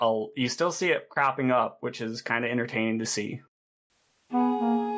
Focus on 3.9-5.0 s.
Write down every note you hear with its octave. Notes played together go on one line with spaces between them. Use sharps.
B3 G#4
A#3